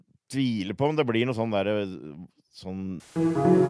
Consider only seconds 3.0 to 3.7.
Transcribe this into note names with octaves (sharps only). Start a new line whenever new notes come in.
E3
E3
C#3
F#3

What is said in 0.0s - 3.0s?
tviler på om det blir noe sånn derre sånn